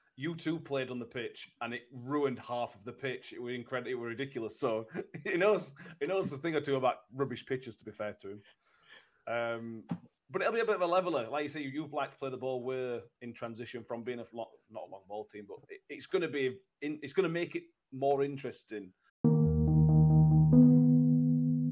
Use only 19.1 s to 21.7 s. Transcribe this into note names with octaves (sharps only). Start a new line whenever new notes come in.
D#3 A#3
D#2
D#3
D#3
D#3
D#3
B3